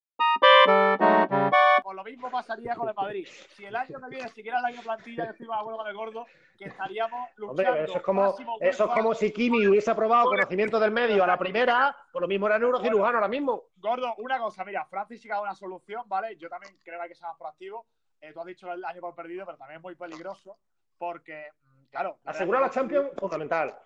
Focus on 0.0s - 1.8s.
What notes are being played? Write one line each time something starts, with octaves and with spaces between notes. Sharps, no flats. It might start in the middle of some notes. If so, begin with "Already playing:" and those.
A#5 D#6
C5 D5 B5 C6 D6
G3 A4 D5
F#3 G#3 A3 D#4 F#4
C#3 G3
D5 F#5 C#6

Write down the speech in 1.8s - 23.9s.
Pues lo mismo pasaría con el Madrid. Si el año que viene siguiera la misma plantilla, yo estoy más acuerdo con el gordo, que estaríamos luchando. Hombre, eso es como, eso es como si Kimi hubiese aprobado conocimiento del medio a la primera, por lo mismo era neurocirujano ahora mismo. Gordo, una cosa, mira, Francis sí que ha dado una solución, ¿vale? Yo también creo que hay que ser más proactivo. Eh, tú has dicho el año por perdido, pero también es muy peligroso, porque, mm, claro. Asegurar la Champions, fundamental.